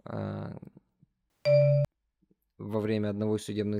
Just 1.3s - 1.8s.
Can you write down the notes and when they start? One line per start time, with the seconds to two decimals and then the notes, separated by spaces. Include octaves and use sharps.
1.45 C#3 D5
1.62 C#3